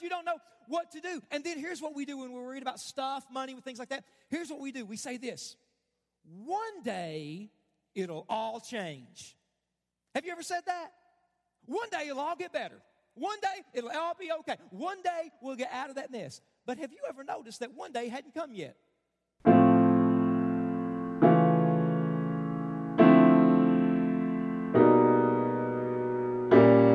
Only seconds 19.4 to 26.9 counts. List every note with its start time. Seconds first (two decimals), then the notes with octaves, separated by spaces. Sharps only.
19.45 A2 F3 A3 C4 F4
21.22 C#3 E3 A3 C#4 F4
22.98 D3 F3 A3 C4 E4
24.74 B2 G3 A#3 D#4 G#4
26.51 A#2 G3 A#3 C#4